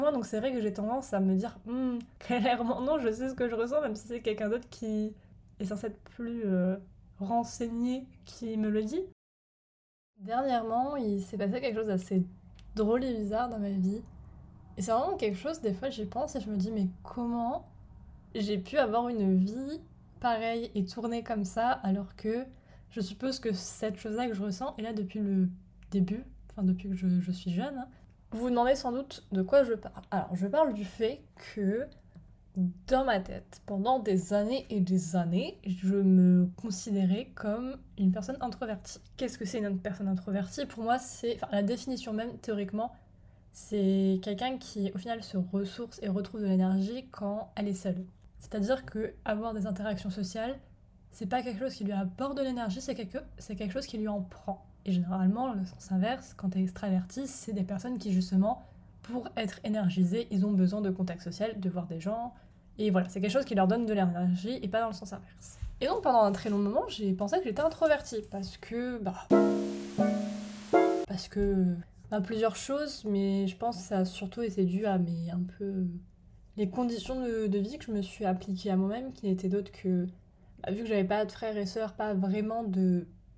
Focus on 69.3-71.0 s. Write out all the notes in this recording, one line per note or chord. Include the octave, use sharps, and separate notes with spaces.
G#3 C#4 F4 A#4 E5
G#3 A#3 D5 F#5
E4 F#4 A4 C#5 F5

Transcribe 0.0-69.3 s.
moi. Donc c'est vrai que j'ai tendance à me dire, hm, clairement, non, je sais ce que je ressens, même si c'est quelqu'un d'autre qui est censé être plus euh, renseigné qui me le dit. Dernièrement, il s'est passé quelque chose d'assez drôle et bizarre dans ma vie. Et c'est vraiment quelque chose, des fois j'y pense et je me dis, mais comment j'ai pu avoir une vie pareille et tourner comme ça alors que je suppose que cette chose-là que je ressens est là depuis le début, enfin depuis que je, je suis jeune. Hein. Vous vous demandez sans doute de quoi je parle. Alors je parle du fait que dans ma tête, pendant des années et des années, je me considérais comme une personne introvertie. Qu'est-ce que c'est une personne introvertie? Pour moi, c'est enfin, la définition même théoriquement c'est quelqu'un qui au final se ressource et retrouve de l'énergie quand elle est seule. C'est-à-dire que avoir des interactions sociales, c'est pas quelque chose qui lui apporte de l'énergie, c'est quelque, c'est quelque chose qui lui en prend. Et généralement, le sens inverse, quand tu es extraverti, c'est des personnes qui justement, pour être énergisées, ils ont besoin de contact social, de voir des gens. Et voilà, c'est quelque chose qui leur donne de l'énergie et pas dans le sens inverse. Et donc pendant un très long moment, j'ai pensé que j'étais introvertie parce que bah